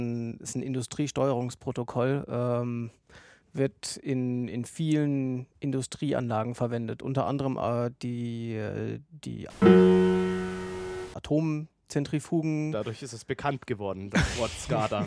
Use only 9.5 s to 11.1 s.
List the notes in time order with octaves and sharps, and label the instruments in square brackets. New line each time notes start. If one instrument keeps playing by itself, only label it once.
[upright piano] F#2 F#3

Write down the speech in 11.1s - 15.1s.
Atomzentrifugen. Dadurch ist es bekannt geworden, das Wort SCADA.